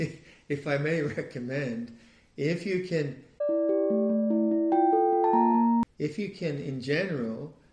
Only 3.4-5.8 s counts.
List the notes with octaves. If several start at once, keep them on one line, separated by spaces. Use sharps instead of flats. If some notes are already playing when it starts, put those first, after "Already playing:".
Already playing: D5
E4
G4
A3
A3
E4
E4
F4 G5
A4
F4
A5
A#3 A#5
A#3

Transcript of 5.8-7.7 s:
if you can, in general